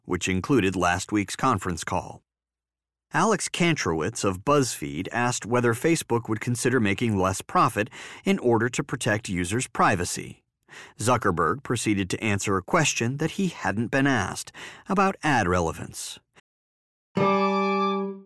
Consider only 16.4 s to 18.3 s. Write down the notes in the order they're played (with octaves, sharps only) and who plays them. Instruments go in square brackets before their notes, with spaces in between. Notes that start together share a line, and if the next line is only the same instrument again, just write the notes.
[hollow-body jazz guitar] G3 [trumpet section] G#5 A5 D6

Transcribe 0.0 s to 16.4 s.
which included last week's conference call. Alex Kantrowitz of BuzzFeed asked whether Facebook would consider making less profit in order to protect users' privacy. Zuckerberg proceeded to answer a question that he hadn't been asked about ad relevance.